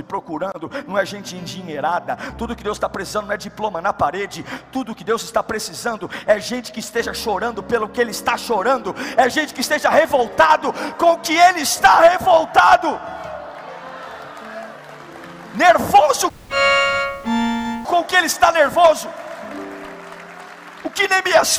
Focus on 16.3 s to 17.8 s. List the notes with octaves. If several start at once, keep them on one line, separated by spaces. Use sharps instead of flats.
C#5 D#5 F5 F6
A#3 A5